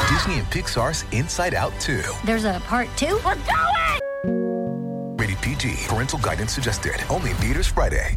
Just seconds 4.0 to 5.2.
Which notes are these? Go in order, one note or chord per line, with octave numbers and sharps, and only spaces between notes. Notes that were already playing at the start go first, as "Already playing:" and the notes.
Already playing: C#5
F#3 A#3
C#3